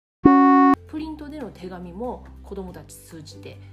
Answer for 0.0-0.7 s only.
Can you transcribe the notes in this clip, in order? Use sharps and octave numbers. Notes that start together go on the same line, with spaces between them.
C#4 F#4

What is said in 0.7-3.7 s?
プリントでの手紙も子どもたち通じて